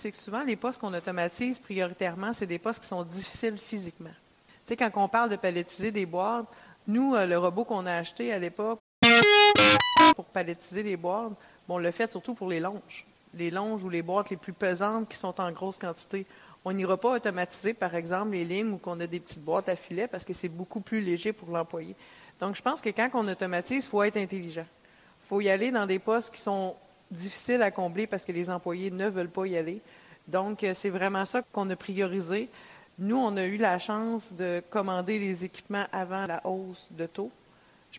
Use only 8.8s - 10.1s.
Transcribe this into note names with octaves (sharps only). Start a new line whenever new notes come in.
A#3
G#4
G#4 C5
B5
D#4 B5